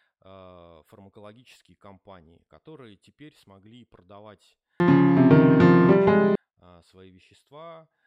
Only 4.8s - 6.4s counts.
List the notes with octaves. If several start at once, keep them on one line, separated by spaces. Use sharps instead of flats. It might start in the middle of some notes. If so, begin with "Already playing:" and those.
Already playing: F3
C#3
C3
D#3
F3
G3
G#3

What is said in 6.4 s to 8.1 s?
э, свои вещества